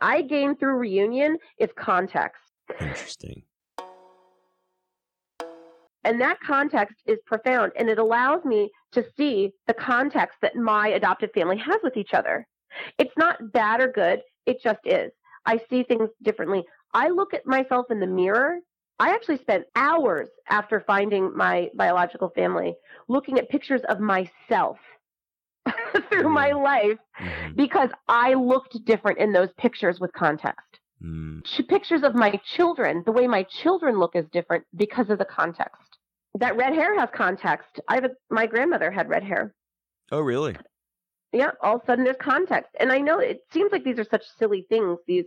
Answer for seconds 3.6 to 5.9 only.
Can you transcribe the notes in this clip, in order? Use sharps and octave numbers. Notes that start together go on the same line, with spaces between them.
F#3
E3